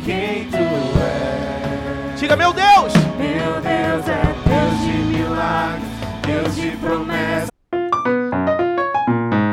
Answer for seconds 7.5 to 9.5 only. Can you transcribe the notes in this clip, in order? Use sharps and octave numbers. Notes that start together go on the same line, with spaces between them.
F4
D6
B3
F#2
D#5
F4
C#5
G#5
A#2
G#2